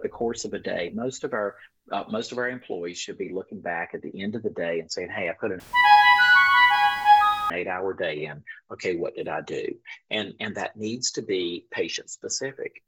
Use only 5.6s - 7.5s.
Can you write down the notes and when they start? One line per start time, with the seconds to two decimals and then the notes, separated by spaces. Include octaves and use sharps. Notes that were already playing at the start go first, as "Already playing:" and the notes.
5.73 B5
5.83 G#5
6.01 B5
6.18 F#6
6.35 C#6
6.53 B5
6.70 G#5
7.03 G#5
7.21 D#6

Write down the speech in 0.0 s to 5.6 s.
the course of a day, most of our uh, most of our employees should be looking back at the end of the day and saying, "Hey, I put an